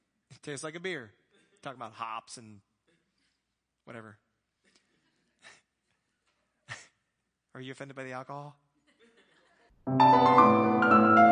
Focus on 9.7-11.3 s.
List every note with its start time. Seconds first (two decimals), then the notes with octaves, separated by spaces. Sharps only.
9.87 C3
10.00 A5
10.13 B3 B5
10.26 C6
10.38 A2 D6
10.64 B3
10.82 F6
10.90 A2 E6
11.17 F5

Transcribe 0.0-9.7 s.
Tastes like a beer. Talking about hops and whatever. Are you offended by the alcohol?